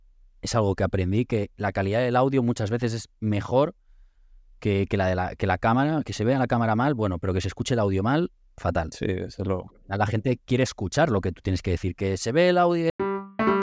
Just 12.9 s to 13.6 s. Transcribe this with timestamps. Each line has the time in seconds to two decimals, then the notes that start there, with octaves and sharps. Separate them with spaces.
12.99 G3
13.39 A3
13.47 G3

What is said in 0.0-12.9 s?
es, algo que aprendí, que la calidad del audio muchas veces es mejor que, la de la, que la cámara, que se vea la cámara mal, bueno, pero que se escuche el audio mal, fatal. Sí, eso es lo... La gente quiere escuchar lo que tú tienes que decir, que se ve el audio,